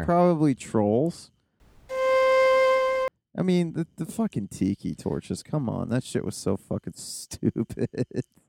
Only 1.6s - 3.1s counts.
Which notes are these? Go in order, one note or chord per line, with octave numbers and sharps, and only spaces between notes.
C5